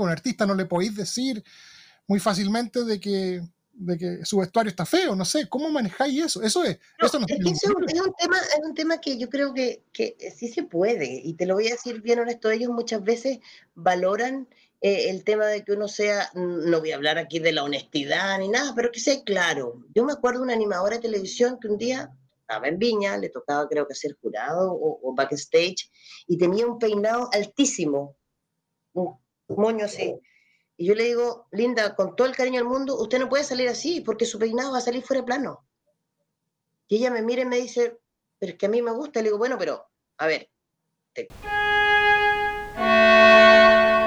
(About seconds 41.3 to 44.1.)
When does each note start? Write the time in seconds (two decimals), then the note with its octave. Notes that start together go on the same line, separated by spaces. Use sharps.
41.46 G#4
42.79 A3 F#4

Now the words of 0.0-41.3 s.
que a un artista no le podéis decir muy fácilmente de que de que su vestuario está feo, no sé, ¿cómo manejáis eso? Eso es, eso es, un, tema, es un tema que yo creo que, que, sí se puede, y te lo voy a decir bien honesto, ellos muchas veces valoran eh, el tema de que uno sea, no voy a hablar aquí de la honestidad ni nada, pero que sea claro. Yo me acuerdo de una animadora de televisión que un día estaba en Viña, le tocaba creo que ser jurado o, backstage, y tenía un peinado altísimo, un moño así y yo le digo, Linda, con todo el cariño del mundo, usted no puede salir así porque su peinado va a salir fuera de plano. Y ella me mira y me dice, pero es que a mí me gusta. le digo, bueno, pero a ver, te